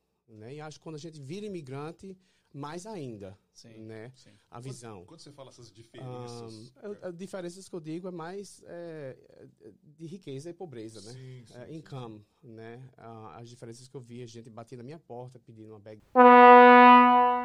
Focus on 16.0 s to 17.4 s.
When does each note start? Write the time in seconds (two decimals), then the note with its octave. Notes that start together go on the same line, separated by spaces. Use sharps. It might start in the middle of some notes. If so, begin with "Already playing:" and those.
16.17 B3